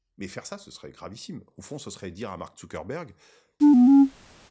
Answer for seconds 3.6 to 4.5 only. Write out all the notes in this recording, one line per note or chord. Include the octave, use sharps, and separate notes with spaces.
D4
B3
C#4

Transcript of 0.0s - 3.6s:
Mais faire ça, ce serait gravissime. Au fond, ce serait dire à Mark Zuckerberg,